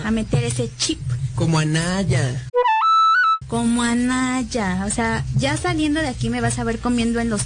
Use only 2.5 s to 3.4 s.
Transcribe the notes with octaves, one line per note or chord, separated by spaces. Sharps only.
B4
B5
A5
E6
F#6
E6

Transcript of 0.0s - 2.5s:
a meter ese chip. Como Anaya.